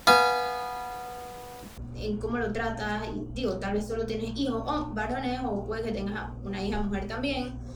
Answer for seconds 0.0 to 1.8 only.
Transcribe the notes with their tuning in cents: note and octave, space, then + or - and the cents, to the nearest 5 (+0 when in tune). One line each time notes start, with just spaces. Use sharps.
B3 -15 F5 -20 G#5 +0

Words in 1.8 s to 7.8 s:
en cómo lo tratas, y digo, tal vez solo tienes hijos o varones o puede que tengas una hija mujer también,